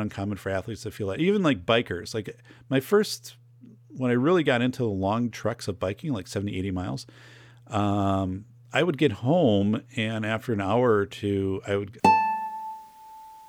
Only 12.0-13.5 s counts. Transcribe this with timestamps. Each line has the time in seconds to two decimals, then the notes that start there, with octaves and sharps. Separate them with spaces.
12.04 A5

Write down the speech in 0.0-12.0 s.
uncommon for athletes to feel that. Even like bikers, like my first when I really got into the long treks of biking, like 70, 80 miles. Um, I would get home, and after an hour or two, I would